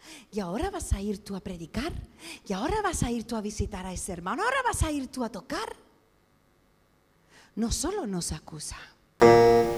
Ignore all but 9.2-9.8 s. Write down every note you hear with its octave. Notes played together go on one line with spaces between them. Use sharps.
A#2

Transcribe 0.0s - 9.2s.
y ahora vas a ir tú a predicar, y ahora vas a ir tú a visitar a ese hermano, ahora vas a ir tú a tocar. No solo nos acusa